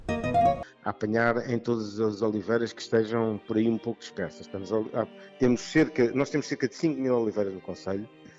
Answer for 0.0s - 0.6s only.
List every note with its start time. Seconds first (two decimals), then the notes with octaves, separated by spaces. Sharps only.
0.08 A#3 D#5
0.24 B2 D#5
0.34 F5
0.41 A#3 C#5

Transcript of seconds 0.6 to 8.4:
a, apanhar em todas as oliveiras que estejam por aí um pouco dispersas. Estamos a, a, temos cerca, nós temos cerca de 5 mil oliveiras no Conselho